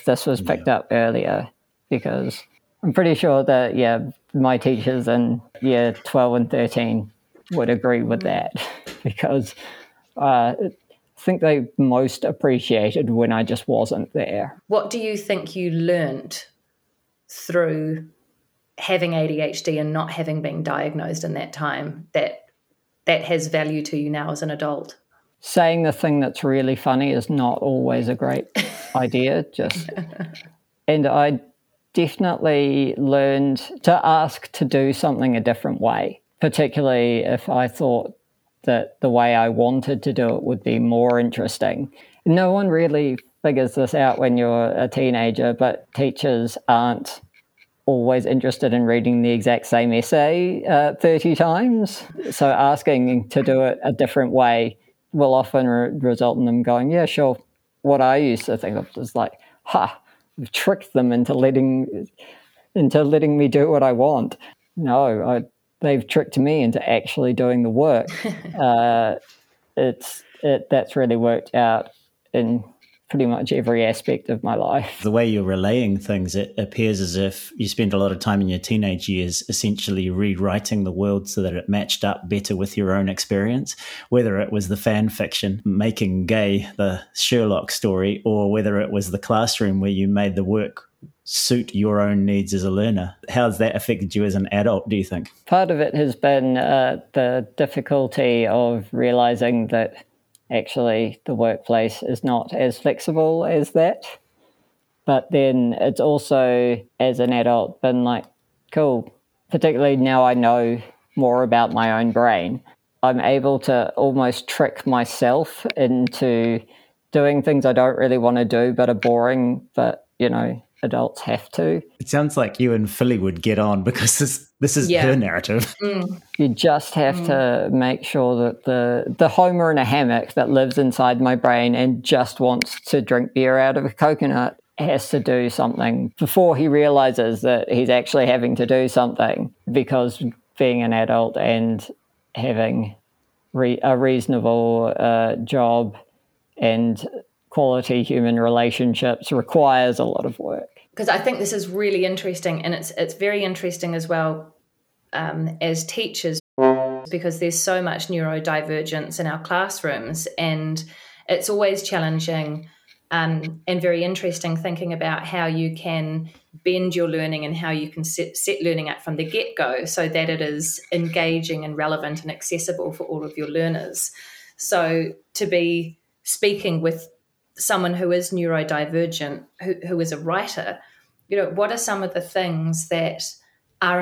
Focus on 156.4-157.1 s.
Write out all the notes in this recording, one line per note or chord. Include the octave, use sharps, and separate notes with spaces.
C3